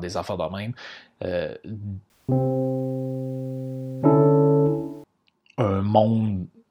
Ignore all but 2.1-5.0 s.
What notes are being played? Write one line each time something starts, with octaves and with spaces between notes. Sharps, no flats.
C3 C4
D3 C#4 D4 E4 A4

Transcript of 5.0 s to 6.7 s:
un monde